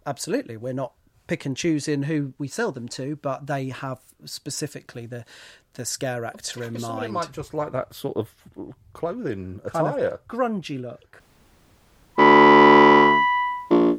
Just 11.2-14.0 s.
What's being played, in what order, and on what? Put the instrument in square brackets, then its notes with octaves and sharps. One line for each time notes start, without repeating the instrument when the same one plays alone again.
[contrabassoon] D2 [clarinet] B5
[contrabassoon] A#1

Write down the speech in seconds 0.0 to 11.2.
absolutely, we're not pick and choosing who we sell them to, but they have specifically the the scare actor in Somebody mind. might just like that sort of clothing kind attire. of grungy look.